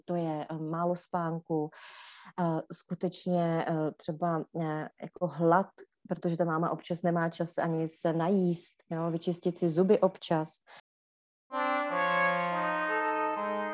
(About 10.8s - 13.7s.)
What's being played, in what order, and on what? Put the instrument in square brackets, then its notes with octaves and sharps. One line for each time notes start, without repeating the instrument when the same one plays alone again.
[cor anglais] C4 [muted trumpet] D4
[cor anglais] F3 [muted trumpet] C#5
[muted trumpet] D#4
[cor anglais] A4
[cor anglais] G#3 [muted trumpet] D#4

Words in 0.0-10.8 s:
To je málo spánku, skutečně a, třeba a, jako hlad, protože ta máma občas nemá čas ani se najíst, jo, vyčistit si zuby občas.